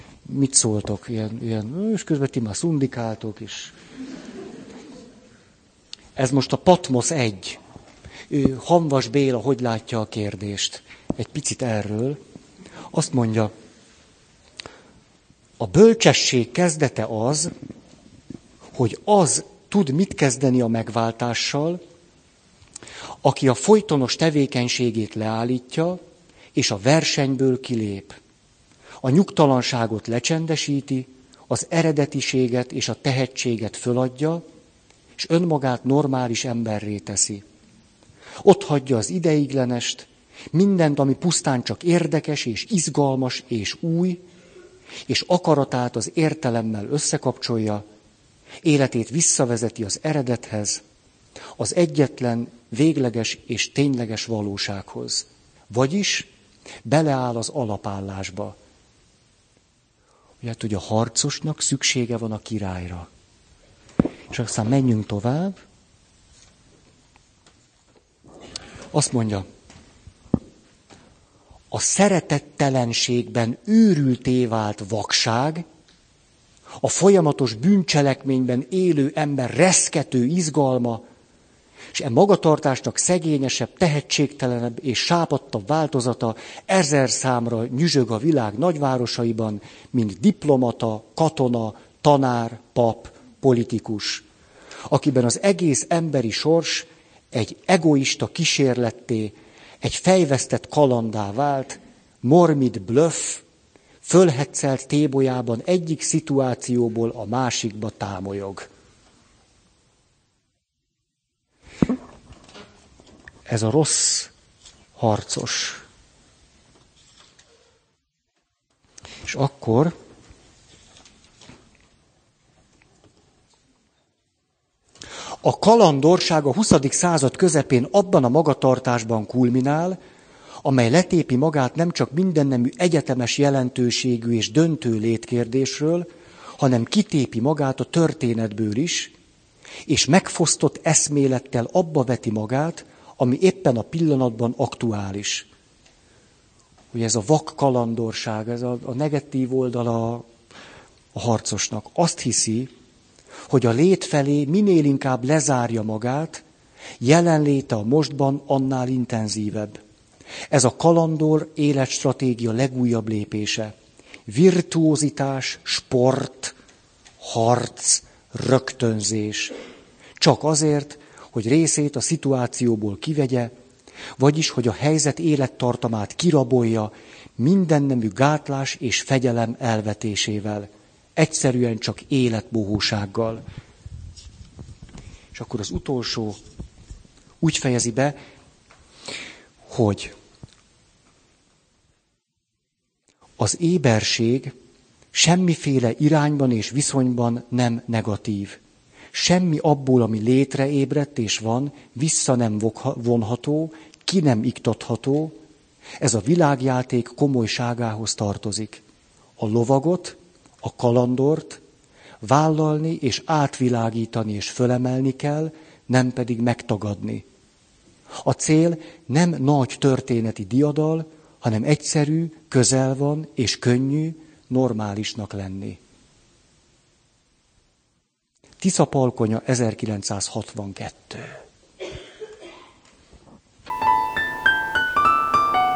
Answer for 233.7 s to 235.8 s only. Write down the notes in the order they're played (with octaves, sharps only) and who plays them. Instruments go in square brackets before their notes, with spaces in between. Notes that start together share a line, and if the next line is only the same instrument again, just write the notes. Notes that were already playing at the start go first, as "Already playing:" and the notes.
Already playing: [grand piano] A5 B5
A5
B5
A6
G6
F#6
D6
E6
D6
F#5